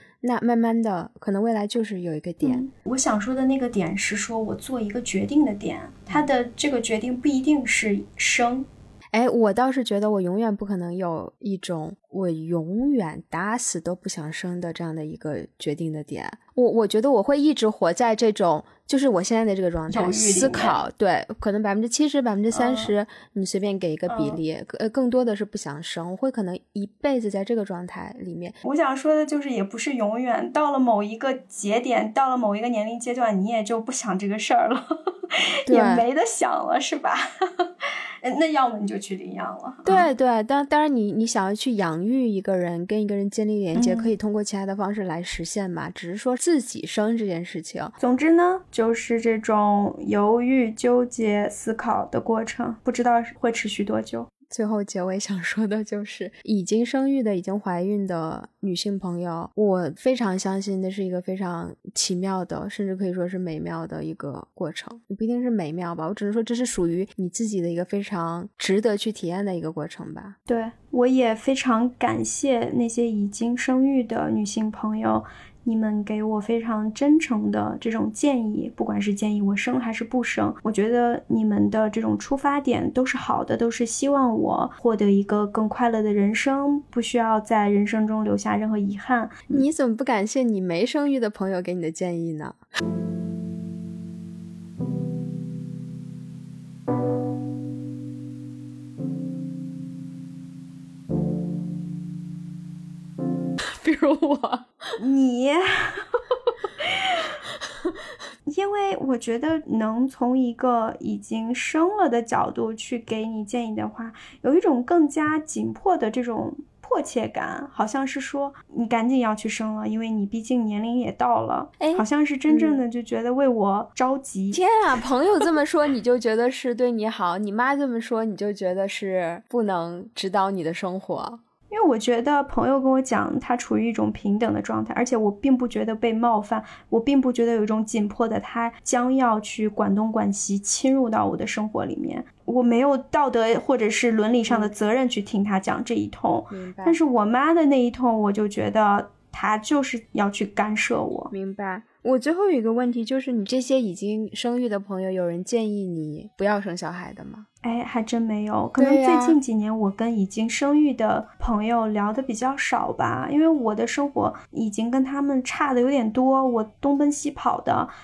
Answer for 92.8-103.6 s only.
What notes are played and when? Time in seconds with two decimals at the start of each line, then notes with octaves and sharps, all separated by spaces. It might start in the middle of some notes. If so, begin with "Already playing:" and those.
Already playing: G2 F3 A3 E4
94.78 E2 C3 E3 G3 B3
96.88 B2 B3 D4
98.98 D3 F3 C4
101.09 D2 D3 F3
103.18 D3 F3 C4 F4